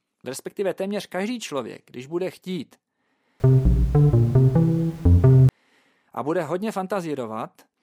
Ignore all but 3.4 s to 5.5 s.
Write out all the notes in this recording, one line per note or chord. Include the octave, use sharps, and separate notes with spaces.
C3
A#1
D3
A#2
C3
E3
F2
C3